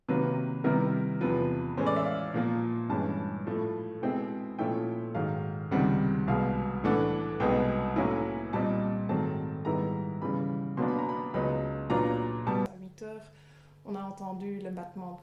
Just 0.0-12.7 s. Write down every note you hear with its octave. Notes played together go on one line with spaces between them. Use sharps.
C3 D#3 F#3 A#3 B4
C3 D#3 G3 B3 E4 A#4
E2 C3 F3 B4
A2 E3 G#3 C#4 C5
D5
E5
F5
A#2 F3 A#3
G2 E3 G#3 C#4 A5
A2 F3 A3
B2 G#3 C4 E4 G5
A#2 F3 A3 C#4 E4 G5
G#2 D#3 F#3 F5
C#2 C3 D#3 G3 C4 F#5
C2 B2 G#3 F5
A2 E3 A3 D4 F#5
C2 B2 G#3 B3 D#4 G5
A2 F#3 A#3 C#4 E4 G#5
A#2 G3 C4 D#4 A5
G#2 D#3 F#3 A3 C4 A5
G#2 D#3 G3 B3 E4 A#5
C#3 E3 G3 B5
B2 F#3 A#3 D4 C6
B5
A#5
B5
C#2 C#3 F#3 B3 D#4 B5
A#2 F#3 B3 D4 F4 A#5
B2 G3 A5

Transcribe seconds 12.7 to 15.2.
à 8 heures. On a entendu le battement